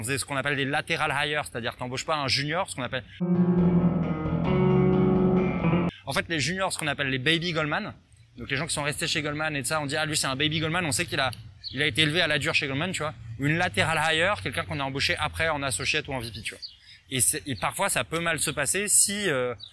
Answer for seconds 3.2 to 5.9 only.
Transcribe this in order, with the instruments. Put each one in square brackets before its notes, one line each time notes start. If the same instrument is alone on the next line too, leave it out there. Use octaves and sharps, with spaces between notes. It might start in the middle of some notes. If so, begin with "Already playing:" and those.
Already playing: [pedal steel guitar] F3 [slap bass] F#3
[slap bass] B2
E1
F#3
D#3
E1
[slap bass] C#2 [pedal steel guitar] F#3
[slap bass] D#3
C#2
F1
C3
F1
[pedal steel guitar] E3
F3